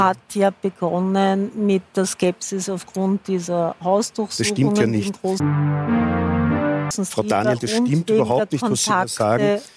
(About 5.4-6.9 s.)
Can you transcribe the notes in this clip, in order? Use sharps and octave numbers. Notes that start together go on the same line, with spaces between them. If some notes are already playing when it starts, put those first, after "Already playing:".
Already playing: G2 D3
F2 D#3 A#3
G2 D3 D4